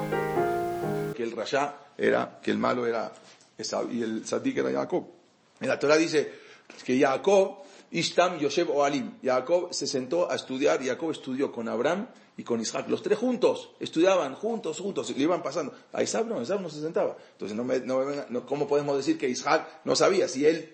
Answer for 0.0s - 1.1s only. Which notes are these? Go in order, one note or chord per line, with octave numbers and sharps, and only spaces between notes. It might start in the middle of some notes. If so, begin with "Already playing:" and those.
Already playing: D#3 G#3 G#4 C5
G4 A#4
A#2 F3 A#3 F4 G#4
D#3 G#3